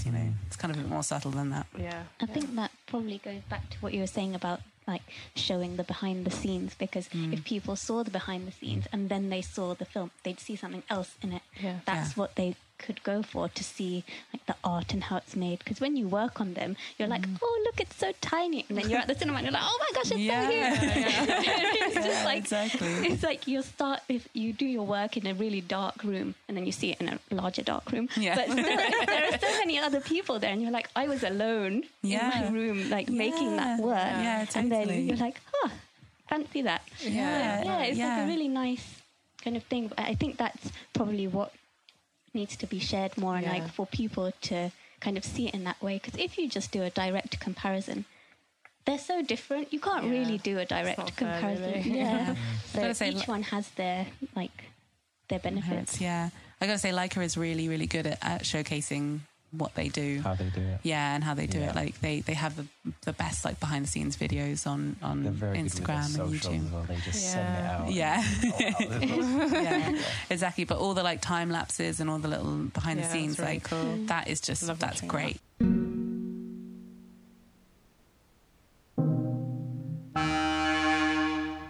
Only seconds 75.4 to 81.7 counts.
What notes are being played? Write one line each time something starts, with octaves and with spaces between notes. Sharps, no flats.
F#3 A#3
B2 D#3 C4
D#2 D#3 G5 E6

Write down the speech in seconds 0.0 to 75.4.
You know, mm. it's kind of a bit more subtle than that. yeah. I think that probably goes back to what you were saying about like showing the behind the scenes because mm. if people saw the behind the scenes and then they saw the film, they'd see something else in it. Yeah. That's Yeah. what they could go for to see like the art and how it's made. Because when you work on them, you're like, mm. oh look, it's so tiny, and then you're at the cinema and you're like, oh my gosh, it's Yeah. so huge. it's just Yeah, like exactly. it's like you start if you do your work in a really dark room and then you see it in a larger dark room. Yeah. But still, there are so many other people there, and you're like, I was alone Yeah. in my room, like making that work. Yeah, And then you're like, oh, fancy that. Yeah. yeah, it's like a really nice kind of thing. But I think that's probably what needs to be shared more, and Yeah. like for people to kind of see it in that way. Because if you just do a direct comparison. They're so different. You can't Yeah. really do a not direct fair, comparison. really. Yeah. gotta So say, each li- one has their like their benefits. Yeah. I gotta say, Laika is really, really good at, at showcasing what they do. How they do it. Yeah, and how they do Yeah. it. Like they, they have the, the best like behind the scenes videos on on very Instagram good and with their socials YouTube. well. They just send it Yeah. out. Yeah. Oh, yeah, exactly. But all the like time lapses and all the little behind Yeah, the scenes, really like cool. that is just Love that's watching great.